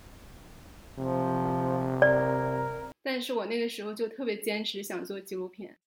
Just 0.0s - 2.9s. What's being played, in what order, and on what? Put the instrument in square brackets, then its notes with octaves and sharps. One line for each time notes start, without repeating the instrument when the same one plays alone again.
[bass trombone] C3 [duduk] F3
[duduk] A#4 [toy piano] D5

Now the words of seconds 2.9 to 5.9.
但是我那个时候就特别坚持想做纪录片。